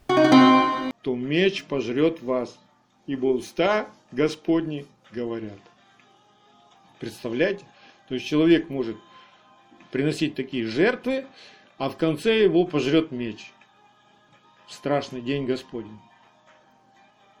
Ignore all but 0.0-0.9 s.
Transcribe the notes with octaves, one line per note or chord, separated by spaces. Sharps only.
F#4
D#4
F#4
C4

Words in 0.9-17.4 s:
то меч пожрет вас, ибо уста Господни говорят. Представляете? То есть человек может приносить такие жертвы, а в конце его пожрет меч. страшный день Господень.